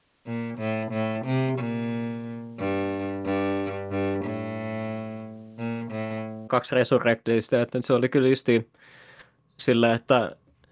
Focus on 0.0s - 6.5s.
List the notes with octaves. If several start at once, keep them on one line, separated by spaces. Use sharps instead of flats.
A#2
A2
A2
C3
A#2
G2
G2
G2
A2
A#2
A2